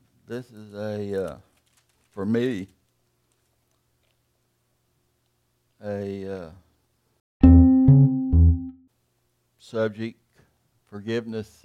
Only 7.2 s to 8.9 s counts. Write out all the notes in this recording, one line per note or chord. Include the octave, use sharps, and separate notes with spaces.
E2 C4
C#3
E2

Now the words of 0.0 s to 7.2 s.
this is a uh, for me a uh,